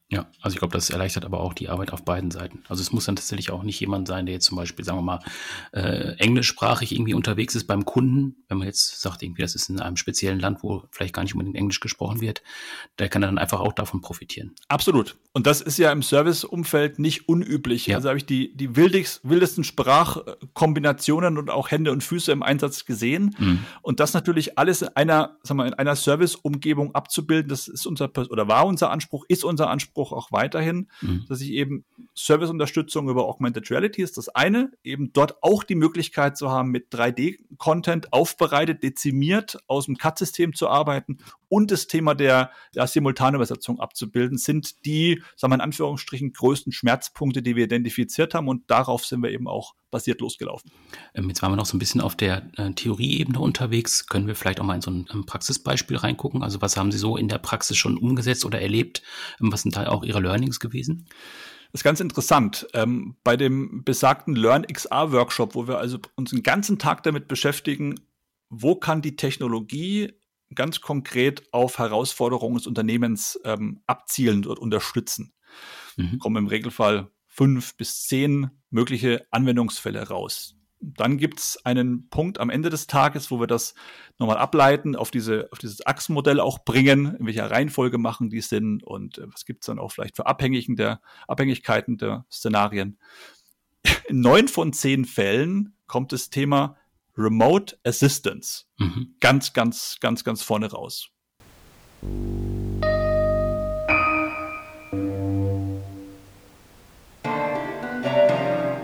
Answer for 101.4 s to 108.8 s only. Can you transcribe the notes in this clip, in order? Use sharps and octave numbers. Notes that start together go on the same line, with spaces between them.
G1
D#5
D#4 D#6 D7 D#7
G2
D3 D#3 A#3 A4 C5
E4 G4
B3
C3 G3 C#5 D5 E5 A#5
C3 D#3 F3 G3 C#4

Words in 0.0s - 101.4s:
Ja, also ich glaube, das erleichtert aber auch die Arbeit auf beiden Seiten. Also es muss dann tatsächlich auch nicht jemand sein, der jetzt zum Beispiel, sagen wir mal, äh, englischsprachig irgendwie unterwegs ist beim Kunden. Wenn man jetzt sagt, irgendwie, das ist in einem speziellen Land, wo vielleicht gar nicht unbedingt Englisch gesprochen wird, der kann dann einfach auch davon profitieren. Absolut. Und das ist ja im Serviceumfeld nicht unüblich. Ja. Also habe ich die, die wildigst, wildesten Sprachkombinationen und auch Hände und Füße im Einsatz gesehen. Mhm. Und das natürlich alles in einer, sagen wir, in einer Serviceumgebung abzubilden, das ist unser oder war unser Anspruch, ist unser Anspruch auch weiterhin, mhm. dass ich eben Serviceunterstützung über Augmented Reality ist das eine, eben dort auch die Möglichkeit zu haben, mit 3D-Content aufbereitet, dezimiert aus dem CAD-System zu arbeiten und das Thema der, der Simultanübersetzung abzubilden, sind die, sagen wir in Anführungsstrichen, größten Schmerzpunkte, die wir identifiziert haben und darauf sind wir eben auch basiert losgelaufen. Ähm, jetzt waren wir noch so ein bisschen auf der äh, Theorieebene unterwegs. Können wir vielleicht auch mal in so ein, ein Praxisbeispiel reingucken? Also was haben Sie so in der Praxis schon umgesetzt oder erlebt? Ähm, was sind da auch Ihre Learnings gewesen? Das ist ganz interessant. Ähm, bei dem besagten Learn XR Workshop, wo wir also uns den ganzen Tag damit beschäftigen, wo kann die Technologie ganz konkret auf Herausforderungen des Unternehmens ähm, abzielen und unterstützen. Mhm. Kommen im Regelfall fünf bis zehn mögliche Anwendungsfälle raus. Dann gibt's einen Punkt am Ende des Tages, wo wir das nochmal ableiten, auf, diese, auf dieses Achsenmodell auch bringen, in welcher Reihenfolge machen die Sinn und äh, was gibt's dann auch vielleicht für Abhängigen der, Abhängigkeiten der Szenarien. In neun von zehn Fällen kommt das Thema Remote Assistance mhm. ganz, ganz, ganz, ganz vorne raus.